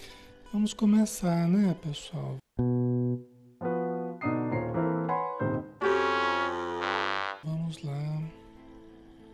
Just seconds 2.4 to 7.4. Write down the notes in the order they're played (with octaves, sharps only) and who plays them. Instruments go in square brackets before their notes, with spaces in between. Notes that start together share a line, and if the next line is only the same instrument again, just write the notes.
[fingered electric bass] B2
[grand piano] F3 B3 F4 F#4 B4
B2 D3 D4 D#4 D#6 C7
D#1 F4 C5 C#5 A#5 C7
E3 A#3 C4 E4 A4 A#4
B4 C#5 F#5 G#5 B5 C6
D#1 G#2 C3 D#3 C5 G6
[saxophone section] F2 [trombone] C#4 [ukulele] F#4 G4
[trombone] G2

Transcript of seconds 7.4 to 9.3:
Vamos lá.